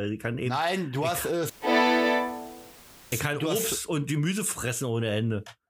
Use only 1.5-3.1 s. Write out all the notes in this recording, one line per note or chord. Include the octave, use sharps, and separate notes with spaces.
B3 E4 A4 D5